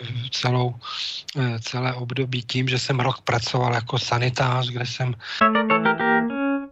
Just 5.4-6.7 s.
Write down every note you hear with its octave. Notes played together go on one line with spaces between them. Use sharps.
A3 C#5 E5
A#4 D5
E3 A4 C#5
G4 A#4
A#3 G4 A#4
C#4